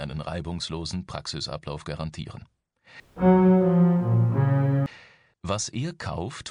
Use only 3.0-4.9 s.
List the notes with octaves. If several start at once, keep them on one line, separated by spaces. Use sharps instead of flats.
F#3
F3
A#2
C#3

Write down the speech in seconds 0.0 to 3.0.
einen reibungslosen Praxisablauf garantieren.